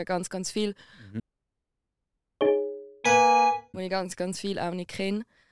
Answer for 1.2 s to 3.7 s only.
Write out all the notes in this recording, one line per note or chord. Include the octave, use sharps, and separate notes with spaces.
D#4 G#4 C#5
A#3 B4 G#5